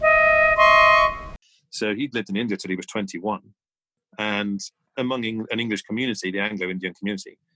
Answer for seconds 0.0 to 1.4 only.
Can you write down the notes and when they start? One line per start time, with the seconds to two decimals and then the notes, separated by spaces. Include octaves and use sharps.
0.02 D#5 E5
0.57 D#5 E5 C6 C#6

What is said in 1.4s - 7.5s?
So he'd lived in India till he was 21 and among an English community, the Anglo Indian community.